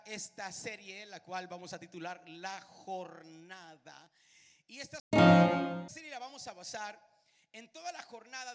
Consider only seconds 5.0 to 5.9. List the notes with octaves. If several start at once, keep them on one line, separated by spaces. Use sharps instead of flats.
F3 C#4 D#4